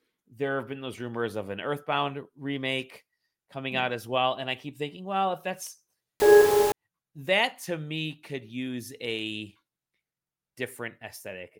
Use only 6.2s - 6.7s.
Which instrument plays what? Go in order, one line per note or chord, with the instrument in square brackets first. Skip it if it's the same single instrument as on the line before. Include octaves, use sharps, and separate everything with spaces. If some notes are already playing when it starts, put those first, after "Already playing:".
[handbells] F4 A4 D5 G#5 [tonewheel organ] G#4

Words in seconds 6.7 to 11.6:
that to me could use a different aesthetic.